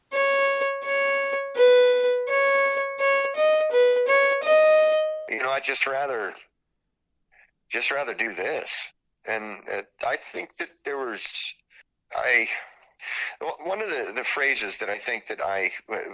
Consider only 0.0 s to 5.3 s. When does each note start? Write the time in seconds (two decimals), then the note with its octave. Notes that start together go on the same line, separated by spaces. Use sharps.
0.13 C#5
0.84 C#5
1.56 B4
2.29 C#5
3.00 C#5
3.36 D#5
3.72 B4
4.08 C#5
4.44 D#5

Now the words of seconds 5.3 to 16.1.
You know, I just rather just rather do this. And uh, I think that there was I one of the, the phrases that I think that I